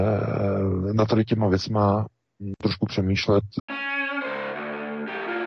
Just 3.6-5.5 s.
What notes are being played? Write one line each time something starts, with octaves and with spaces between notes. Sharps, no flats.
C#4
C#2 C5
D2
B1 G4
B2 F4